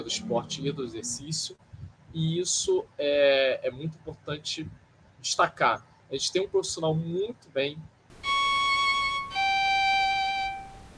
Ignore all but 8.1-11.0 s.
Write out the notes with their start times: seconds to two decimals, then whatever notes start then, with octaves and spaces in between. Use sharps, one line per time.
8.25 C#6
9.33 G5